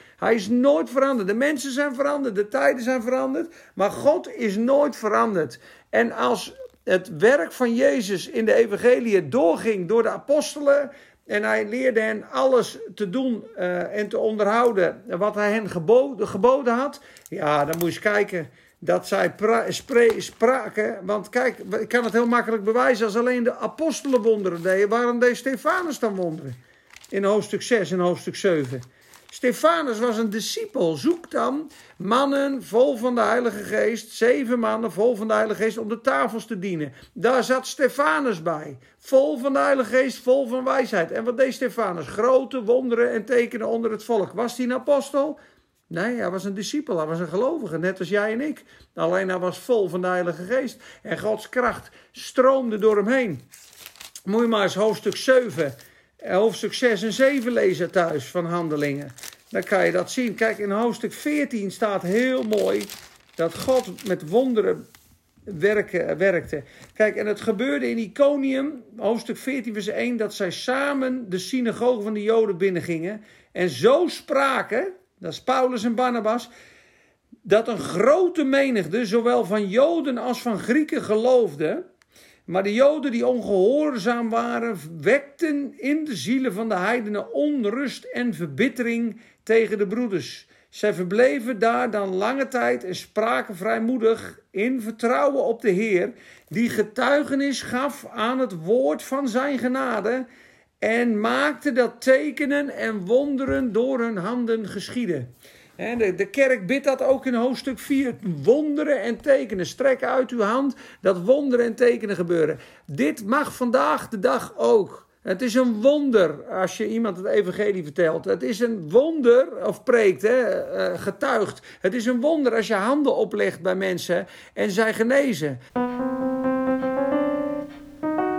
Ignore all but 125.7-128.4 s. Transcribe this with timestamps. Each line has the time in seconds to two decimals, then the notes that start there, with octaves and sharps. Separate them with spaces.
125.76 B3
125.99 C4
126.21 C4
126.44 C4
126.67 C4
126.82 C4
126.97 C#4
127.12 D4
128.03 D#4
128.18 F#4